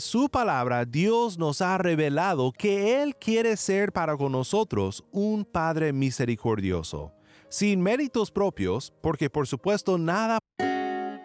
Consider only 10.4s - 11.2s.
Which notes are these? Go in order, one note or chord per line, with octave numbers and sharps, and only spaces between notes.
G#3 C#4 F#4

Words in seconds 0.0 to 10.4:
su palabra Dios nos ha revelado que Él quiere ser para con nosotros un Padre misericordioso. Sin méritos propios, porque por supuesto nada